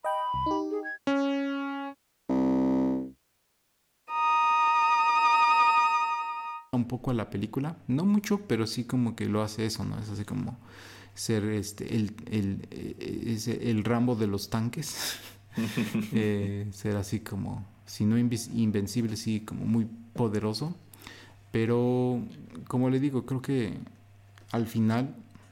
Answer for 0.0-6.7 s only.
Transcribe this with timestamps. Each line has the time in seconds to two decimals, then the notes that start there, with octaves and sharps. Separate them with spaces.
0.04 D#5 G5 B5
0.34 C2
0.46 D#4 G4
0.71 G#4
0.84 G#6
1.07 C#4
2.29 C2
4.12 A#5 D#6